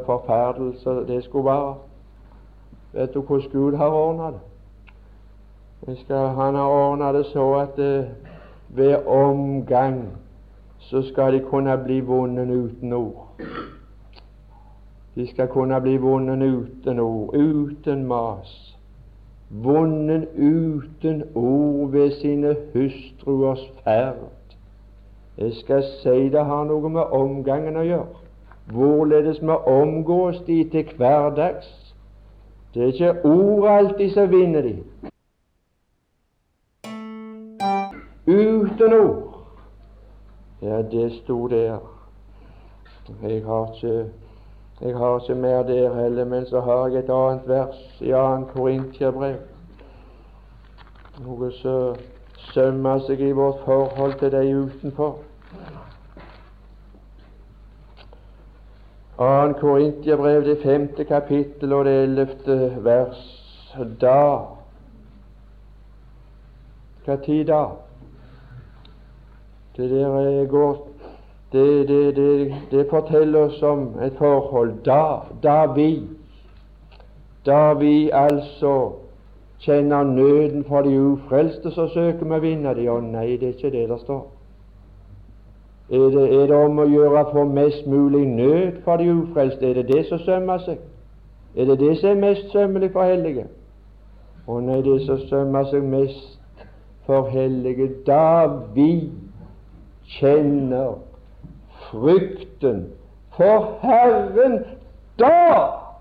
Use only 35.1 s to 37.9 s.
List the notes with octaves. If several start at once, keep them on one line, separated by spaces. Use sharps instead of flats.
A3
G3 G5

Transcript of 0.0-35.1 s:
forferdelse det skulle være. Vet du hvordan Gud har ordna det? Han har ordna det så at uh, ved omgang så skal de kunne bli vunnet uten ord. De skal kunne bli vunnet uten ord, uten mas. Vunnet uten ord ved sine hustruers ferd. Jeg skal si det har noe med omgangen å gjøre. Hvorledes vi omgås de til hverdags det er ikke ord alltid som vinner de.